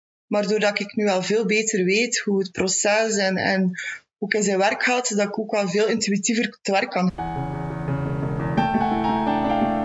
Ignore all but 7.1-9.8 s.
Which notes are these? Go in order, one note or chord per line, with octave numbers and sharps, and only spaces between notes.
E2 F#5 G#5
C#3
E2
E2
C#3
E1
E1
E2
A3 G5 A5
A3
F#5 G#5
A2
G#5 A#5
A2
D4 G5 A5
D4
F5 G5
A3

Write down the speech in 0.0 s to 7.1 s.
Maar doordat ik nu al veel beter weet hoe het proces en, en hoe ik in zijn werk gaat, dat ik ook wel veel intuïtiever te werk kan